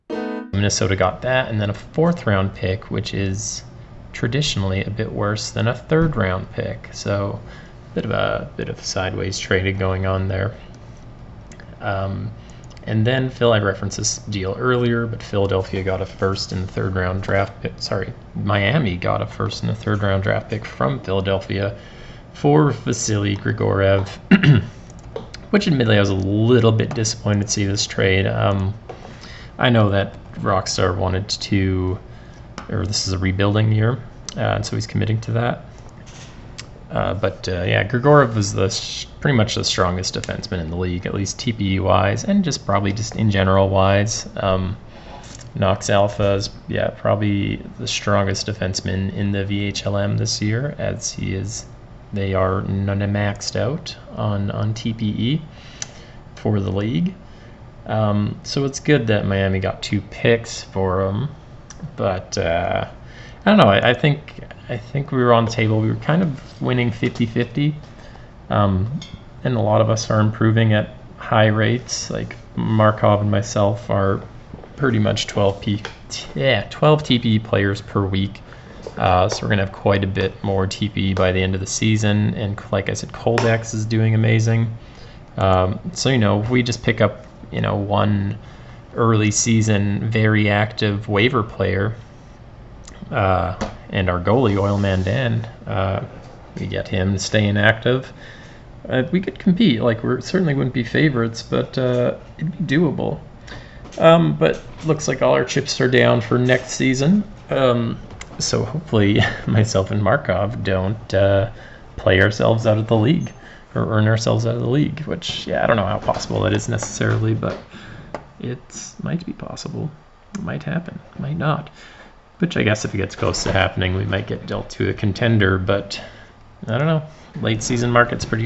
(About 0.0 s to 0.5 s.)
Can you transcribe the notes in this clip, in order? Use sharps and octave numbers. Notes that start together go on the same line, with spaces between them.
A3 B3 D#4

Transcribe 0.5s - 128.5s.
Minnesota got that, and then a fourth round pick, which is traditionally a bit worse than a third round pick. So, bit of a bit of sideways trading going on there. Um, and then Phil, I referenced this deal earlier, but Philadelphia got a first and third round draft pick. Sorry, Miami got a first and a third round draft pick from Philadelphia for Vasily Grigorev, which admittedly I was a little bit disappointed to see this trade. Um, I know that Rockstar wanted to, or this is a rebuilding year, uh, and so he's committing to that. Uh, but uh, yeah, Grigorov was the sh- pretty much the strongest defenseman in the league, at least TPE wise, and just probably just in general wise. Um, Knox Alpha is yeah probably the strongest defenseman in the VHLM this year, as he is. They are none maxed out on on TPE for the league. Um, so it's good that Miami got two picks for him, but uh, I don't know. I, I, think I think we were on the table. We were kind of winning 50-50, um, and a lot of us are improving at high rates. Like Markov and myself are pretty much 12 p yeah 12 TPE players per week. Uh, so we're gonna have quite a bit more TPE by the end of the season. And like I said, Coldex is doing amazing. Um, so you know, if we just pick up you know one early season very active waiver player uh, and our goalie Oilman Dan, uh, we get him staying active. Uh, we could compete. Like we certainly wouldn't be favorites, but uh, it'd be doable. Um, but looks like all our chips are down for next season. Um, so hopefully, myself and Markov don't uh, play ourselves out of the league or earn ourselves out of the league. Which, yeah, I don't know how possible that is necessarily, but it might be possible. It might happen. Might not. Which I guess if it gets close to happening, we might get dealt to a contender. But I don't know. Late season market's pretty